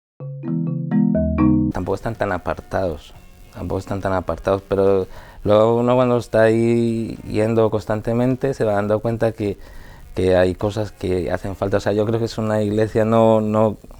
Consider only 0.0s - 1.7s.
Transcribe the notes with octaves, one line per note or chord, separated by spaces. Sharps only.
C#3
E3 G#3 B3 E4
C#3
E3 G#3 B3 E4
D#2
C#3 G#3 B3 D#4